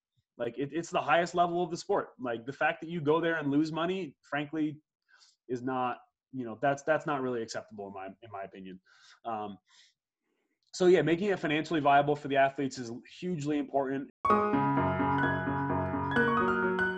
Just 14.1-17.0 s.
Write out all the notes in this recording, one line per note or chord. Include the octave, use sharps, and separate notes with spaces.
C#6
G#3 D#6
C#3
F#2
C#3
F#6
F#2 G#6
C#3
F#2
C#3
G#6
A#3 F#6
C#6
F#3 D#6
F6
F#3
F#6